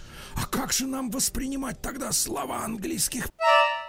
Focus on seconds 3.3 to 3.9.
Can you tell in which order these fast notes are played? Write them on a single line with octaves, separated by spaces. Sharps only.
E5 A#5 D5